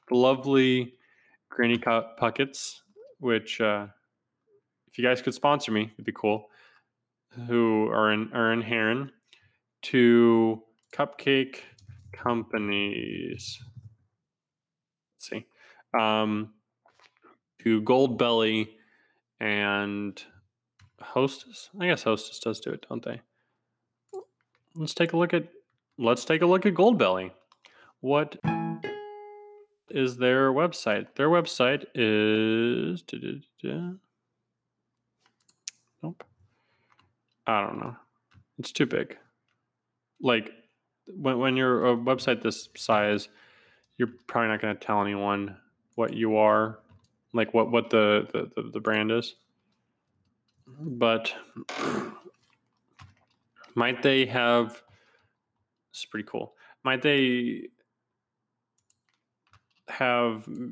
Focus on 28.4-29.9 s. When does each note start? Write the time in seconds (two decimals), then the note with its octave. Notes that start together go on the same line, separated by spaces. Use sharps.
28.44 E3 A3 E4 G#5
28.84 G#4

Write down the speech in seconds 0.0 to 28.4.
the lovely Granny Puckets, which uh, if you guys could sponsor me, it'd be cool. Who are in are in Heron to cupcake companies. Let's see. Um, to Goldbelly and Hostess. I guess Hostess does do it, don't they? Let's take a look at let's take a look at Goldbelly. What